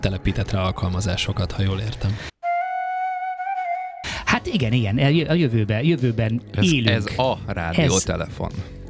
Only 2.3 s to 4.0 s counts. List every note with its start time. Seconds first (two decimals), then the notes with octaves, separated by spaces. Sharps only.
2.43 F5
2.61 F#5
3.37 F#5
3.46 G5
3.56 F#5
3.65 F5
3.75 F#5